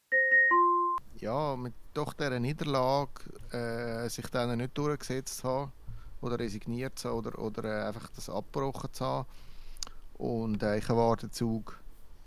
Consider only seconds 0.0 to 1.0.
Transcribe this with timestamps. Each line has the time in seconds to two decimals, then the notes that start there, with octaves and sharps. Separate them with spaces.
0.12 C5 A#6
0.31 A#6
0.51 F4 C6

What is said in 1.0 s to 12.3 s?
ja, mit doch dieser Niederlage, äh, sich dann nicht durchgesetzt zu haben oder resigniert zu haben oder, oder äh, einfach das abgebrochen zu haben. Und äh, ich erwarte den Zug